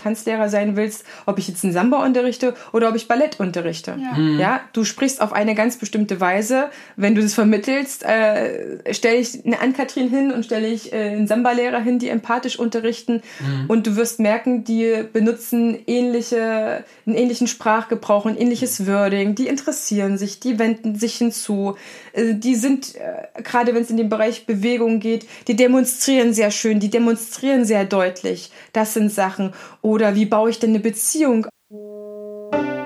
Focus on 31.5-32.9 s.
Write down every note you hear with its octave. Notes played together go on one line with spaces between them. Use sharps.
G#3
C3 D4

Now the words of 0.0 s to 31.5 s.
Tanzlehrer sein willst, ob ich jetzt einen Samba unterrichte oder ob ich Ballett unterrichte. Ja. Mhm. ja du sprichst auf eine ganz bestimmte Weise. Wenn du das vermittelst, äh, stelle ich eine Ann-Kathrin hin und stelle ich äh, einen Samba-Lehrer hin, die empathisch unterrichten. Mhm. Und du wirst merken, die benutzen ähnliche, einen ähnlichen Sprachgebrauch, ein ähnliches Wording. Die interessieren sich, die wenden sich hinzu. Äh, die sind, äh, gerade wenn es in den Bereich Bewegung geht, die demonstrieren demonstrieren sehr schön, die demonstrieren sehr deutlich. Das sind Sachen. Oder wie baue ich denn eine Beziehung